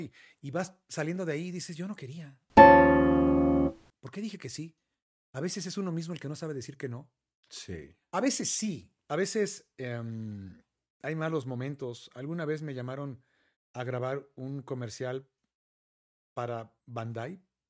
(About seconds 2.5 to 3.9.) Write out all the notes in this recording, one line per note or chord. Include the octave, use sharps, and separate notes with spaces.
D#2 F3 C#4 A5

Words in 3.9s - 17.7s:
¿Por qué dije que sí? A veces es uno mismo el que no sabe decir que no. Sí. A veces sí, a veces em, hay malos momentos. Alguna vez me llamaron a grabar un comercial para Bandai,